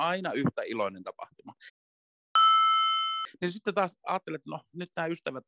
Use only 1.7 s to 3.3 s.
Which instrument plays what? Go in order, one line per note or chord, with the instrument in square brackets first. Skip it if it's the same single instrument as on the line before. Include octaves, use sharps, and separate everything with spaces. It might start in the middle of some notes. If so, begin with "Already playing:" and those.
[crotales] E6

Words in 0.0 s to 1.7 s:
aina yhtä iloinen tapahtuma.